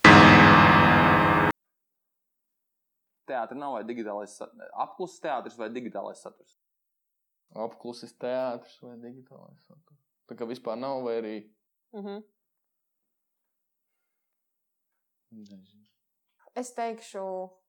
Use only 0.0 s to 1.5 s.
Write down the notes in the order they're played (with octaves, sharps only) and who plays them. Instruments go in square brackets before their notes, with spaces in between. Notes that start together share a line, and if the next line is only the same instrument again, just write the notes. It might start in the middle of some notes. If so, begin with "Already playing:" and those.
[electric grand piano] G1 E2 G#2 B6